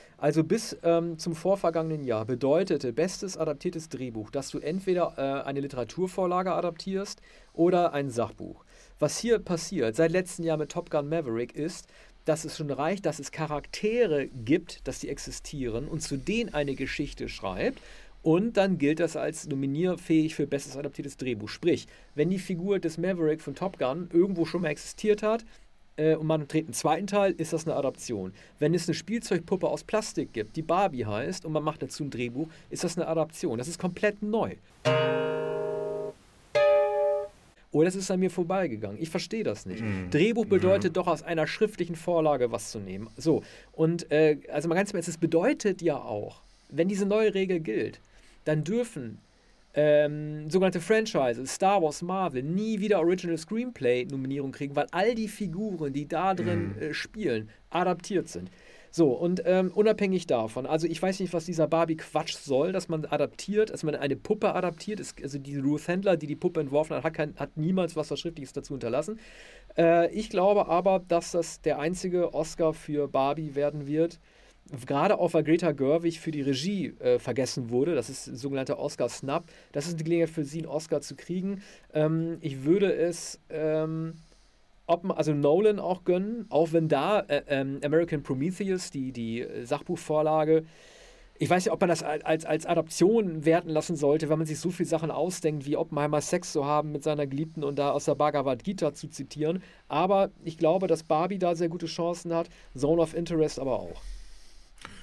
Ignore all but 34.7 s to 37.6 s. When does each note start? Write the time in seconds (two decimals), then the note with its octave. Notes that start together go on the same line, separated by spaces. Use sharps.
34.85 C3 D#3 G#4
36.55 G#4 D5 G#5